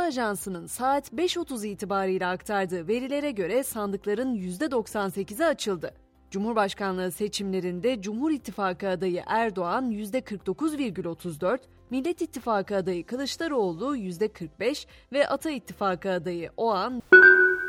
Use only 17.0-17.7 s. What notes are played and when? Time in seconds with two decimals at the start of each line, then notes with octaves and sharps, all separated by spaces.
17.12 F#4 F#6
17.22 G6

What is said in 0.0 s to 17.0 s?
Ajansı'nın saat 5.30 itibariyle aktardığı verilere göre sandıkların %98'i açıldı. Cumhurbaşkanlığı seçimlerinde Cumhur İttifakı adayı Erdoğan %49,34, Millet İttifakı adayı Kılıçdaroğlu %45 ve Ata İttifakı adayı Oğan